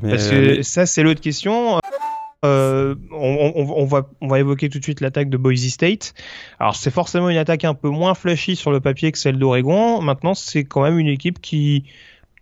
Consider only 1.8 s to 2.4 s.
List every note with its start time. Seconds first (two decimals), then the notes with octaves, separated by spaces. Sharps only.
1.83 G5
1.91 C#5
1.99 A5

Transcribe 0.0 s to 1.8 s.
Parce que ça c'est l'autre question.